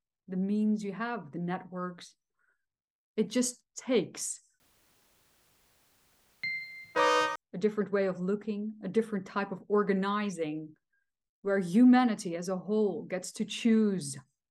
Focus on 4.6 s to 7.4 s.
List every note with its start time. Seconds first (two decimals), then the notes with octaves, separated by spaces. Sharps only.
6.43 C7
6.96 D#4 B4 C#5 D6